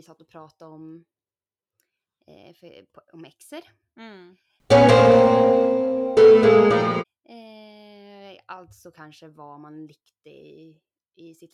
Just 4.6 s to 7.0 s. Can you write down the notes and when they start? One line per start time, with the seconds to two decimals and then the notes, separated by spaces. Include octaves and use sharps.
4.70 B3 C#4
4.89 A#3 C4
6.17 A3 B3
6.43 G#3 A#3
6.70 F3 G3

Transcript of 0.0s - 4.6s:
satt og prata om, eh, om exer. Mm.